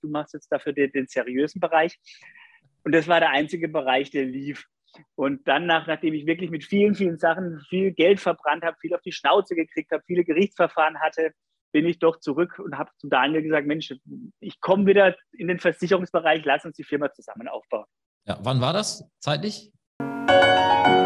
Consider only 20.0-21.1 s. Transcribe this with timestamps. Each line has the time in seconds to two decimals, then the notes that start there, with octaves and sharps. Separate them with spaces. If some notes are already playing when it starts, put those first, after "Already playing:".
Already playing: C#3 A#3
20.28 C#5 F#5
20.42 C#5 F#5
20.57 A#5
20.70 G#5
20.85 C#3 F#3 A#3 F#5